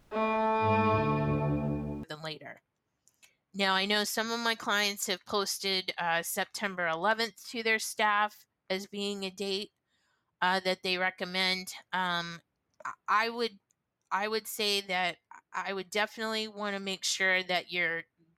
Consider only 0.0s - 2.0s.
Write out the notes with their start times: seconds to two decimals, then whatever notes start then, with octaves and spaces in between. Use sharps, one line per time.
0.12 A3
0.62 G#2
0.98 D2